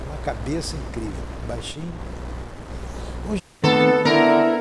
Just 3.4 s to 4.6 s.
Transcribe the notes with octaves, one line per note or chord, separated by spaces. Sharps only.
D#3 A3 B3 C4 A4
D3 B3 E4 A#4